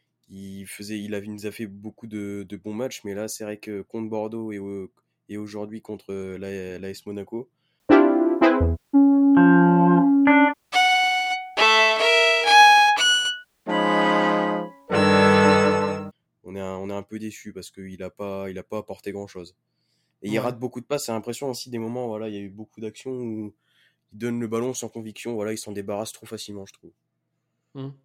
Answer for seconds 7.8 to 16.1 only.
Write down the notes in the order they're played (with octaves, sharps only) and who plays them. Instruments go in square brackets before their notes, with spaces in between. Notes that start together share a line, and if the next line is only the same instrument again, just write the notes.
[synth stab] C4 D4 E4 F4 G4
C4 E4 G#4 B4 C5
E2
[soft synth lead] C#4
[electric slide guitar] F3
D4
[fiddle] F#5
A3 E5
A#4 E5
G#5
F#6
[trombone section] F3 G#3 D#4 [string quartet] C#4 B5
[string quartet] G2 D#3 E6 [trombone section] D4 A4 B4